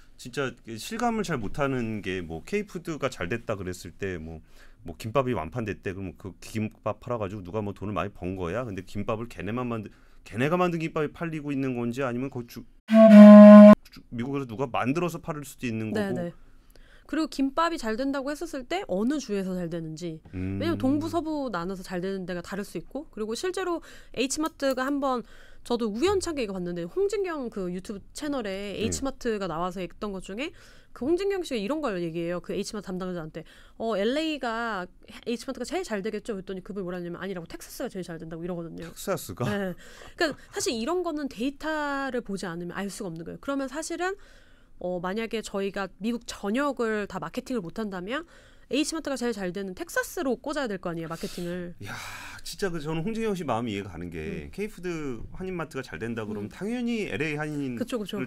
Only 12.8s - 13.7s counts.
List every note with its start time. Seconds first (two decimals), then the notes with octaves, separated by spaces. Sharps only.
12.90 A3
13.10 G#3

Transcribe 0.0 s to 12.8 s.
진짜 실감을 잘 못하는 게뭐 K푸드가 잘 됐다 그랬을 때 뭐 뭐 김밥이 완판됐대 그러면 그 김밥 팔아가지고 누가 뭐 돈을 많이 번 거야. 근데 김밥을 걔네만 만든 걔네가 만든 김밥이 팔리고 있는 건지 아니면 거 주,